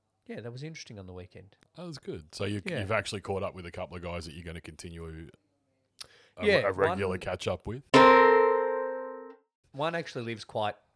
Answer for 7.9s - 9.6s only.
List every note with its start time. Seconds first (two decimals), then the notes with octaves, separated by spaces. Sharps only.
7.94 C4 A4 A#4 C5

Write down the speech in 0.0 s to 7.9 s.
yeah, that was interesting on the weekend. That was good. So you, Yeah. you've actually caught up with a couple of guys that you're going to continue a, Yeah, a regular one- catch up with.